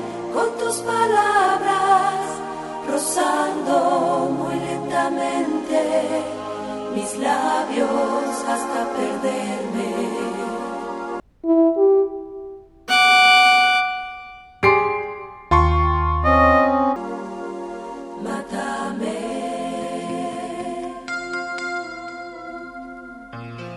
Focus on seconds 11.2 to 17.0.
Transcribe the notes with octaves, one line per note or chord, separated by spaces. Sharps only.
E4
G4
F#5 D6
G4 G#4 D5 C6 C7 D7
D#2 F4 G5 A5 C6 C#6
C4 C#4 D#5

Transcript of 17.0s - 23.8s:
Mátame.